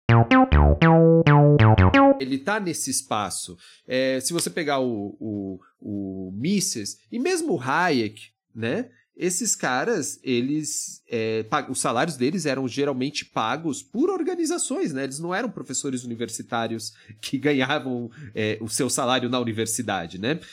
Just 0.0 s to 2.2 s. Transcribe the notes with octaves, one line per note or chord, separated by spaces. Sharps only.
A#2
C4
D2
E3
D3
A2
F#2
C#4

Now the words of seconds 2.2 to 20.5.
Ele está nesse espaço. É, se você pegar o, o, o Mises e mesmo o Hayek, né? Esses caras, eles, é, os salários deles eram geralmente pagos por organizações, né? Eles não eram professores universitários que ganhavam é, o seu salário na universidade, né?